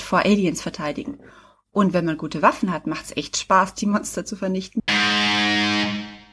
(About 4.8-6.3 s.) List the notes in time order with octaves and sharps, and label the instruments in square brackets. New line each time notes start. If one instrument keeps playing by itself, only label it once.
[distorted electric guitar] G#2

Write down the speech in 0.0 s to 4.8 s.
vor Aliens verteidigen. Und wenn man gute Waffen hat, macht's echt Spaß, die Monster zu vernichten,